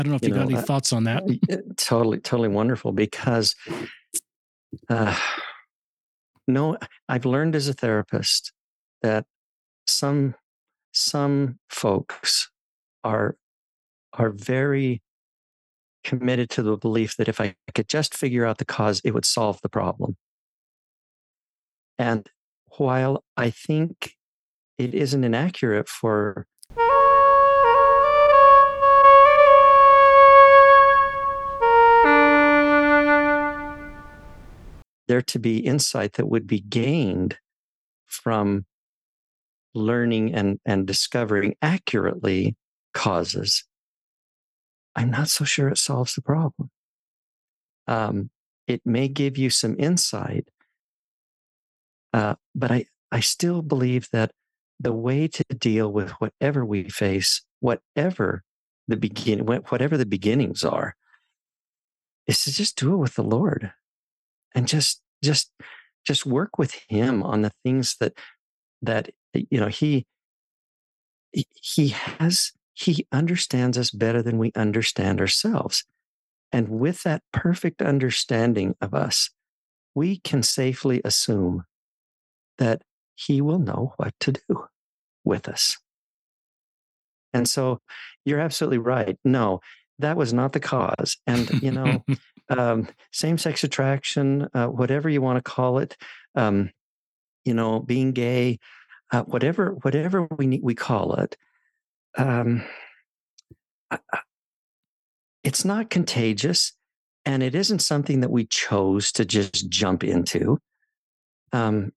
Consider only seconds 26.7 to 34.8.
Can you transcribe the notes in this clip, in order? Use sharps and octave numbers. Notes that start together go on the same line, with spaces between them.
A#4
C#5
A#4
C#5
D5
D5
C#5
C#5
C#5
D5
D5
C#5
A#4
D4